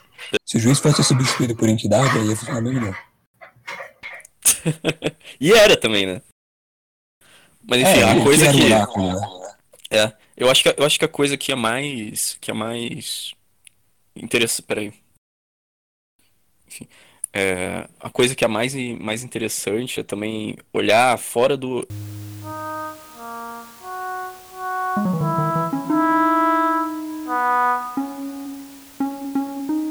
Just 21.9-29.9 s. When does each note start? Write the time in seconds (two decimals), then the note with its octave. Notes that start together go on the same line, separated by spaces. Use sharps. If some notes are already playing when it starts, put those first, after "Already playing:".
Already playing: G#2
22.44 D#4
23.13 A#3
23.82 F#4
24.52 F#4
24.97 G#3
25.05 F#3
25.13 E3
25.20 D#3 E4
25.38 D#3
25.55 E3
25.73 C#4
25.89 D#4 E4
27.28 B3
27.97 C#4
29.00 C#4
29.35 C#4
29.69 D#4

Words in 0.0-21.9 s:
Se o juiz fosse substituído por entidade, aí ia funcionar bem melhor. e era também, né? Mas enfim, é, a coisa que. Né? É, eu acho que, eu acho que a coisa que é mais. que é mais Interessante. Peraí. Enfim. É, a coisa que é mais, mais interessante é também olhar fora do.